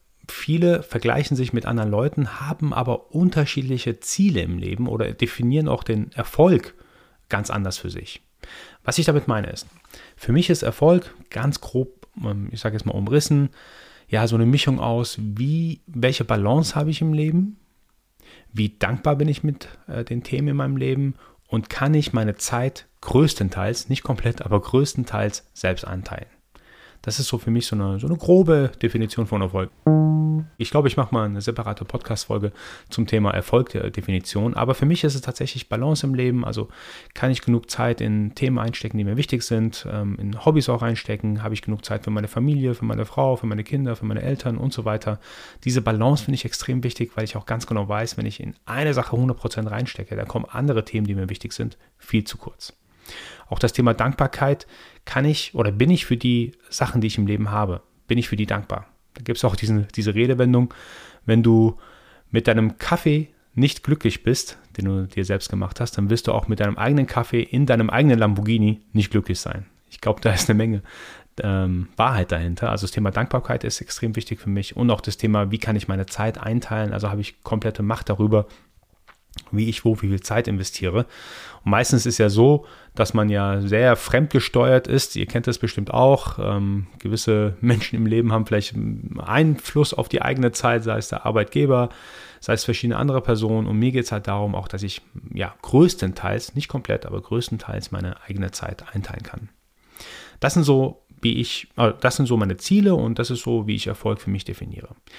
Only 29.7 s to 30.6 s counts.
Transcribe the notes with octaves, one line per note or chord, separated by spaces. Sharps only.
D#3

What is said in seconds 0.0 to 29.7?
viele vergleichen sich mit anderen Leuten, haben aber unterschiedliche Ziele im Leben oder definieren auch den Erfolg ganz anders für sich. Was ich damit meine ist, für mich ist Erfolg ganz grob, ähm, ich sage jetzt mal umrissen, ja, so eine Mischung aus, wie, welche Balance habe ich im Leben, wie dankbar bin ich mit äh, den Themen in meinem Leben und kann ich meine Zeit größtenteils, nicht komplett, aber größtenteils selbst anteilen. Das ist so für mich so eine, so eine grobe Definition von Erfolg.